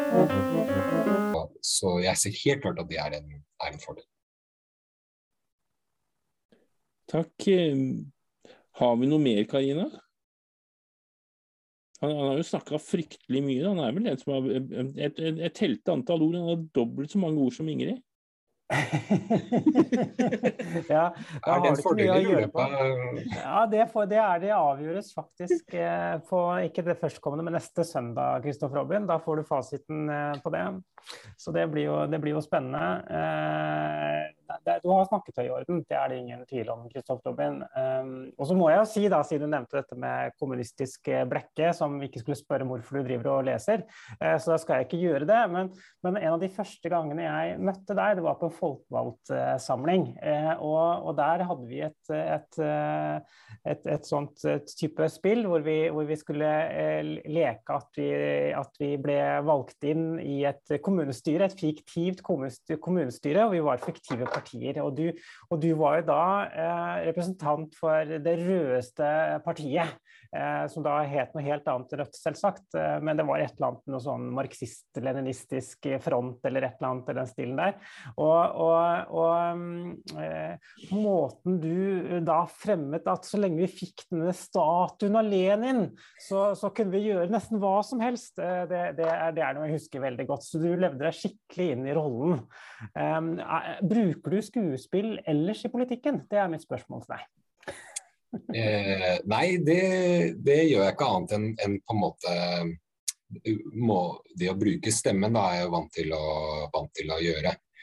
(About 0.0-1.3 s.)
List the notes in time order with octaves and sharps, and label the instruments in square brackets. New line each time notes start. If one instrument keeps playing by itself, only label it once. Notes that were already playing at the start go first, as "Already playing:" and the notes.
Already playing: [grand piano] C#4 D4
[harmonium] D#3 F#3 A#3
[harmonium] G2 [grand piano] C4
[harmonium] E3 A3
[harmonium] G2 [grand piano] C#4
[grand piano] C4
[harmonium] E3 [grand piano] C#4
[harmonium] A3
[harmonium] G3 [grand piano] G#3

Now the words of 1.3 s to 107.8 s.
så, jeg ser helt klart at det er en, er en fordel. Takk. Har vi noe mer, Karina? Han, han, har jo snakka fryktelig mye. Han er vel den som har Jeg, jeg telte antall ord. Han har dobbelt så mange ord som Ingrid. ja, da er det en fordel å gjøre på. Ja, det, for, det, er det avgjøres faktisk eh, på ikke det førstkommende, men neste søndag, Kristoffer Robin. Da får du fasiten eh, på det. Så det blir jo, det blir jo spennende. Eh, det, du har snakketøy i orden, det er det ingen tvil om. Kristoffer Robin. Um, og så må jeg jo si, da, siden du nevnte dette med kommunistisk eh, blekke, som vi ikke skulle spørre hvorfor du driver og leser, uh, så da skal jeg ikke gjøre det. Men, men, en av de første gangene jeg møtte deg, det var på en folkevalgtsamling. Uh, og, og, der hadde vi et, et, et, et sånt type spill hvor vi, hvor vi skulle leke at vi, at vi, ble valgt inn i et kommunestyre, et fiktivt kommunestyre, og vi var fiktive partier partier. Og du, og du var jo da eh, representant for det rødeste partiet, som da het noe helt annet Rødt, selvsagt. Eh, men det var et eller annet noe sånn marxist-leninistisk front eller et eller annet i den stilen der. Og, og, og eh, måten du da fremmet at så lenge vi fikk denne statuen av Lenin, så, så kunne vi gjøre nesten hva som helst, eh, det, det, er, det er noe jeg husker veldig godt. Så du levde deg skikkelig inn i rollen. Um, bruker du skuespill ellers i politikken? Det er mitt spørsmål til deg. Eh, nei, det, det, gjør jeg ikke annet enn en på en måte må, Det å bruke stemmen da er jeg vant til å, vant til å gjøre.